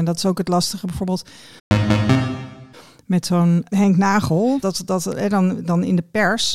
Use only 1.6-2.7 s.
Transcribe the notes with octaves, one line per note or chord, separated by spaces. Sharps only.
G#2
G#2
C3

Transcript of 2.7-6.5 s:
met zo'n Henk Nagel. Dat, dat eh, dan, dan in de pers.